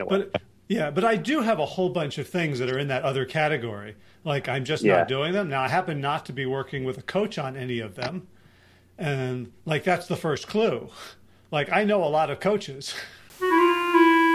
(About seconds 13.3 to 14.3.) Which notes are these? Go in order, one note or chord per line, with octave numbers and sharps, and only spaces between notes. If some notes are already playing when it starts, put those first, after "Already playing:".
F#4
E4
F4
E4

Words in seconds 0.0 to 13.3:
But yeah, but I do have a whole bunch of things that are in that other category. Like I'm just yeah. not doing them. Now I happen not to be working with a coach on any of them. And like that's the first clue like I know a lot of coaches.